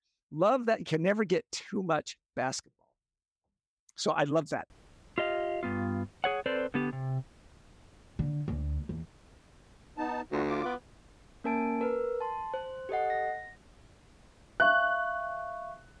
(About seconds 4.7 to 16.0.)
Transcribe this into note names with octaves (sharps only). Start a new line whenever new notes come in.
F4 G4 D#5 F5
G2 B3 F4
G#4 C#5 F#5
C4 A4 B4 C5 D5
D3 B3 G4
C3
D3
D2
E2
B3 D#4 A5
D2 G3 F4 F#4
F4 D6
B3
A#3 C#4 A#4 G#5 A5 D7
A#4 B4
A5 C6
C5
G4 A4 D#5 F#5
A#6
E5 F5 C#6 F#6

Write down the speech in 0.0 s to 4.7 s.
love that you can never get too much basketball. So I love that.